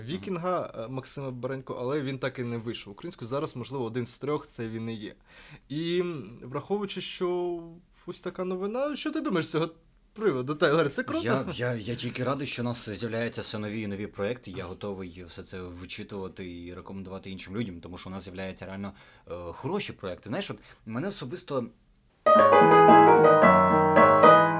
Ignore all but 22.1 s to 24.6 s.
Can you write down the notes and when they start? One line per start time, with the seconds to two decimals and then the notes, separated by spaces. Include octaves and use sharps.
22.26 D#5
22.35 G#2 C#5
22.52 G#4 B4
22.61 E3
22.71 G#4 B4
22.88 G#2 E4 G#4
23.06 F#4 A#4
23.16 D#3
23.24 B4 D#5
23.42 F#2 C#5 E5
23.70 D#3
23.96 G#2 C#5 E5
24.23 E3 B4 D#5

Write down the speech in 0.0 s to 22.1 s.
Вікінга е, Максима Баренько, але він так і не вийшов українською. Зараз, можливо, один з трьох це він і є. І враховуючи, що ось така новина, що ти думаєш з цього приводу, Тайлер? Це круто? Я, я, я тільки радий, що у нас з'являються все нові і нові проекти. Я готовий все це вичитувати і рекомендувати іншим людям, тому що у нас з'являються реально е, хороші проекти. Знаєш, от мене особисто